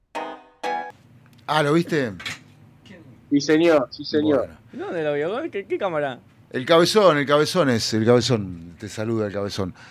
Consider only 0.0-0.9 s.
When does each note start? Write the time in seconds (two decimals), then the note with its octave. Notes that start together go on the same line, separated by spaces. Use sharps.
0.15 C3 D#3 G#3 B3
0.64 E3 G3 B3 G#5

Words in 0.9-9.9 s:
Ah, ¿lo viste? Sí, señor, sí, señor. Bueno. ¿Dónde lo vio? ¿Qué, qué cámara? El cabezón, el cabezón es, el cabezón, te saluda el cabezón.